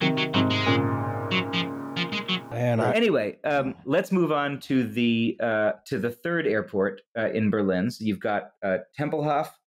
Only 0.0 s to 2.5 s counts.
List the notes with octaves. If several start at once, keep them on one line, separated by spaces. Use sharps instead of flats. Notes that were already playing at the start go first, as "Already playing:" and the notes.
C3 D#3 F#3
F#3
G#2 C3 F#3
G#3
A#2 C#3
F#3
F3
F3
G#3
F#3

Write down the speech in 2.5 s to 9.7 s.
Man, I- anyway um, let's move on to the uh, to the third airport uh, in berlin. So you've got uh, tempelhof